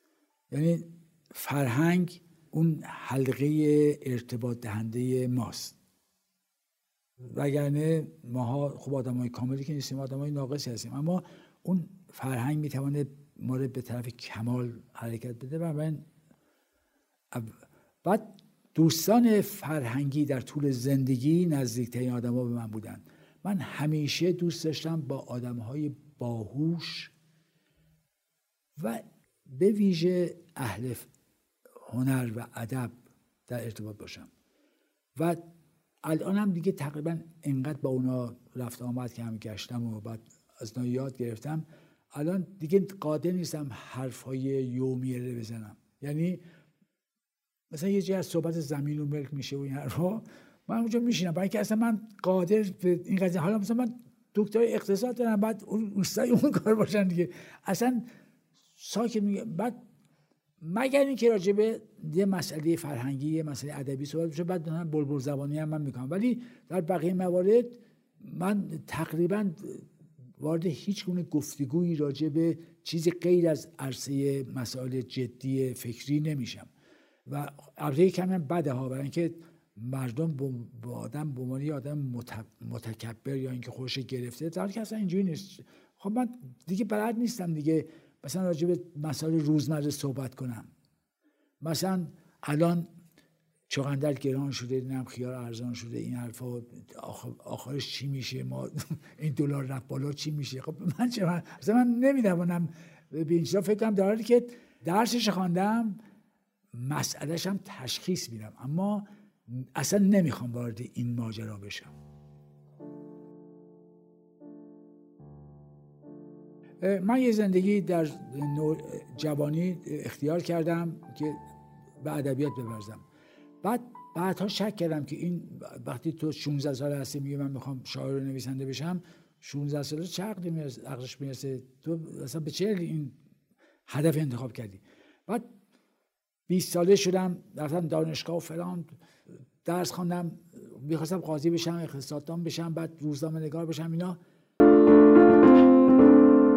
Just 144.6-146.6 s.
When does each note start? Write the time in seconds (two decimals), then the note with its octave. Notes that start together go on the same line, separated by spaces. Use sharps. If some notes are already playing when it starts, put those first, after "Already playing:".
Already playing: A3 D4 F4
144.87 A3 D4
145.15 F4
145.30 D4
145.43 C4 F4
145.88 C4
145.98 A3 D4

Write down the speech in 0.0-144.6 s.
یعنی فرهنگ اون حلقه ارتباط دهنده ماست. وگرنه ماها خوب آدم های کاملی که نیستیم آدم های ناقصی هستیم. اما اون فرهنگ می‌توانه ما رو به طرف کمال حرکت بده. و من بعد دوستان فرهنگی در طول زندگی نزدیکترین آدما به من بودن. من همیشه دوست داشتم با آدم های باهوش و به ویژه اهل هنر و ادب در ارتباط باشم. و الان هم دیگه تقریبا انقدر با اونا رفت آمد که هم گشتم و بعد از یاد گرفتم الان دیگه قادر نیستم حرفهای یومیه بزنم. یعنی مثلا یه جای از صحبت زمین و ملک میشه و این حرفا من اونجا میشینم. برای اینکه اصلا من قادر به این قضیه حالا مثلا من دکتر اقتصاد دارم بعد اون اون کار باشن دیگه. اصلا ساکت میگه. بعد مگر اینکه راجع به یه مسئله فرهنگی یه مسئله ادبی صحبت بشه بعد من بلبل زبانی هم من می‌کنم. ولی در بقیه موارد من تقریبا وارد هیچ گونه گفتگویی راجع به چیزی غیر از عرصه مسائل جدی فکری نمیشم. و البته کمی بده ها برای اینکه مردم با آدم به عنوان آدم متکبر یا اینکه خوش گرفته در که اصلا اینجوری نیست. خب من دیگه بلد نیستم دیگه مثلا راجع به مسائل روزمره صحبت کنم. مثلا الان چغندر گران شده نم خیار ارزان شده این حرفا آخرش چی میشه؟ ما این دلار رفت بالا چی میشه؟ خب من چه من مثلا من نمی‌دونم. به اینجا فکر کنم در حالی که درسش خواندم مسئلهش هم تشخیص میدم. اما اصلا نمی‌خوام وارد این ماجرا بشم. من یه زندگی در جوانی اختیار کردم که به ادبیات ببرزم. بعد بعدها شک کردم که این وقتی تو 16 سال هستی میگه من می‌خوام شاعر و نویسنده بشم 16 ساله چه عقلی می‌رسه عقلش می‌رسه. تو اصلا به چه این هدف انتخاب کردی؟ بعد 20 ساله شدم رفتم دانشگاه و فلان درس خواندم می‌خواستم قاضی بشم اقتصاددان بشم بعد روزنامه نگار بشم اینا.